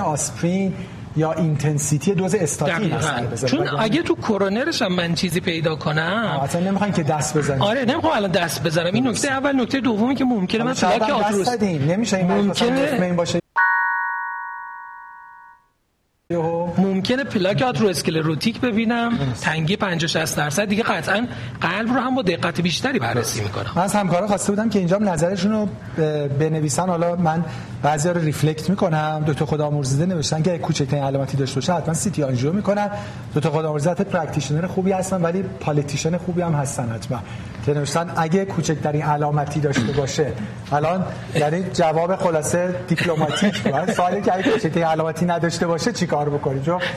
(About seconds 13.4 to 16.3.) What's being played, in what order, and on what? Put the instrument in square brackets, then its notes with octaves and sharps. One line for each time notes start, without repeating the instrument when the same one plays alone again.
[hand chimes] A#5 B5 C#6 F#6 G#6 A#6